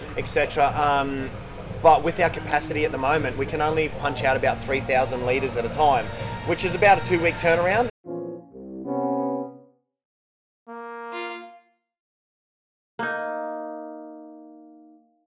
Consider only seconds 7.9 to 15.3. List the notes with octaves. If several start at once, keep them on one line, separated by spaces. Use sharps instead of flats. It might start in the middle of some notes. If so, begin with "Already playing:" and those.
E2 A#2 E3 F3 C#4 F4
C2
C3 B3 C#4
A#3
F4
A#3 D#4